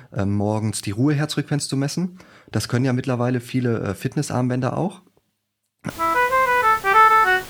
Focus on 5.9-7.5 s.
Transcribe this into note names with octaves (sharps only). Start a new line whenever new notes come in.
E4
B4
C5
B4
A4
G4
A4
A4
F#4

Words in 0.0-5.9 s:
ähm, morgens die Ruheherzfrequenz zu messen. Das können ja mittlerweile viele äh, Fitnessarmbänder auch.